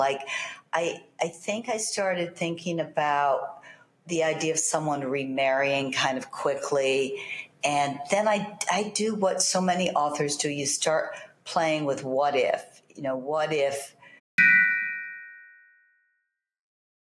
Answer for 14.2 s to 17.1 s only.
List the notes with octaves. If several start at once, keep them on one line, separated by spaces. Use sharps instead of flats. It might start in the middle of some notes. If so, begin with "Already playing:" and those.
F#6 G6 A#6 B6 D7 D#7